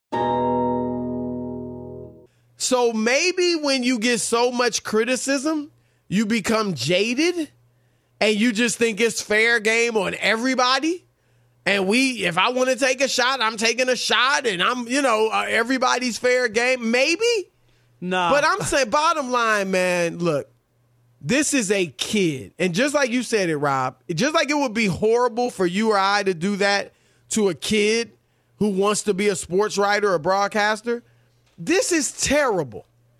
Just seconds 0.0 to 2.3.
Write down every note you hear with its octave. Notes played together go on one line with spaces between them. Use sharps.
E2 B2 G#3 A#5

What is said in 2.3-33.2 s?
So maybe when you get so much criticism, you become jaded and you just think it's fair game on everybody. And we, if I want to take a shot, I'm taking a shot, and I'm, you know, uh, everybody's fair game. Maybe, Nah. but I'm saying, bottom line, man, look, this is a kid. And just like you said it, Rob, just like it would be horrible for you or I to do that to a kid who wants to be a sports writer or a broadcaster, this is terrible.